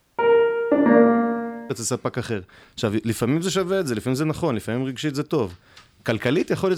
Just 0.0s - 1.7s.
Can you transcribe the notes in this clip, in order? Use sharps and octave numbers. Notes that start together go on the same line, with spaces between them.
A#4
D4
A#3